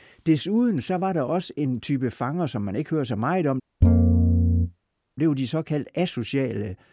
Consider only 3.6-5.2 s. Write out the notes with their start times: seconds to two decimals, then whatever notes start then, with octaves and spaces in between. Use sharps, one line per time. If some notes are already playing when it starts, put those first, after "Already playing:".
3.82 F2 A#3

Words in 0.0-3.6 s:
Desuden så var der også en type fanger, som man ikke hører så meget om,